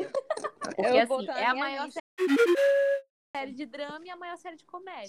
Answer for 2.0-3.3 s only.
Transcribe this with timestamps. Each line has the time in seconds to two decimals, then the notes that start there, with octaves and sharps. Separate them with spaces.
2.19 F#4
2.28 C#4
2.37 A#4
2.47 F4
2.56 C#5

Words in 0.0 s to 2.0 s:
Porque Eu assim, na é a maior lista.